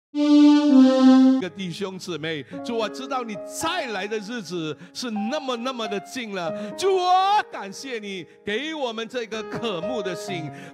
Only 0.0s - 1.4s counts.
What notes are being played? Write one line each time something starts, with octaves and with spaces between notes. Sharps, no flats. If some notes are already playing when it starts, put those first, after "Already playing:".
D4
C4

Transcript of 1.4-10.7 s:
个弟兄姊妹，主啊，知道你再来的日子是那么那么的近了。主啊，感谢你给我们这个渴慕的心，